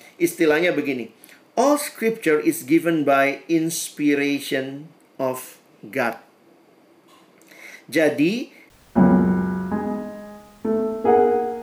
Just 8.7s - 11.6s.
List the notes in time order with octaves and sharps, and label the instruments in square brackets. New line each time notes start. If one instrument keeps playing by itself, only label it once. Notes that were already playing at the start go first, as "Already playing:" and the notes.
[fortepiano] C#2 F#2 B2
G#3
A3
A#3 G#4 A#4 F#5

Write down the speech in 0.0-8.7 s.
istilahnya begini. All scripture is given by inspiration of God. Jadi,